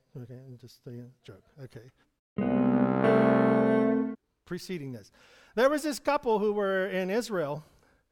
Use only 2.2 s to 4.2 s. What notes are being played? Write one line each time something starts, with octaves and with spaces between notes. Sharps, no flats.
C2 G#3 B3
A3 C4 A4 A#4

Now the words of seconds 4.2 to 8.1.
preceding this, there was this couple who were in Israel,